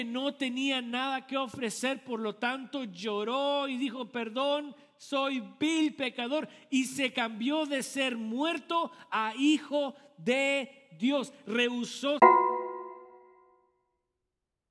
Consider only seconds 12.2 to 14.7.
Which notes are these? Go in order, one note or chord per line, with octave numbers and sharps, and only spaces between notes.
F4 F#4 B4 F#5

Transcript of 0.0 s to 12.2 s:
no tenía nada que ofrecer, por lo tanto lloró y dijo, perdón, soy vil pecador, y se cambió de ser muerto a hijo de Dios. Rehusó